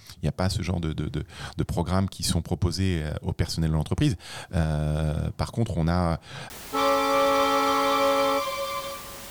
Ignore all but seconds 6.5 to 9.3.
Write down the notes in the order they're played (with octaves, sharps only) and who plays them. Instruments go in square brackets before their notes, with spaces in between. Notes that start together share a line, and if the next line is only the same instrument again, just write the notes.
[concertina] C#4 A4 [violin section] C#5 C6 D6